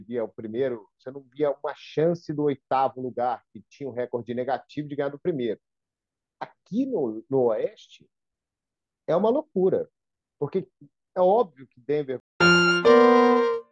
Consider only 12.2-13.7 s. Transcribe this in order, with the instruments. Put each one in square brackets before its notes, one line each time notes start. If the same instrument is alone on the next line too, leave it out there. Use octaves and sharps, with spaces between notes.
[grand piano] F3 [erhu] F6
[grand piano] A#3 D5 [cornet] B3 [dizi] A#4 [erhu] C5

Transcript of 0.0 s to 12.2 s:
via o primeiro, você não via uma chance do oitavo lugar, que tinha um recorde negativo de ganhar do primeiro. Aqui no, no oeste é uma loucura, porque é óbvio que Denver